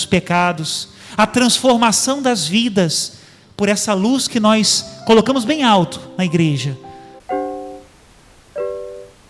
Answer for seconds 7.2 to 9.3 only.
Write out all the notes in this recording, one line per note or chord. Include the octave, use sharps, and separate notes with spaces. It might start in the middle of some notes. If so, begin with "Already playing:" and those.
D4 G4 C5 F#5
G4 B4 D5